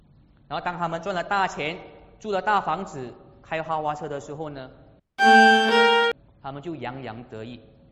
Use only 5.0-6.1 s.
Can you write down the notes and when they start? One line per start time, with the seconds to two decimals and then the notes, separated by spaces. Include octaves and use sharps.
5.19 A3 G5
5.70 A#4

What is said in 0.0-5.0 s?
然后当他们赚了大钱，住了大房子，开豪华车的时候呢，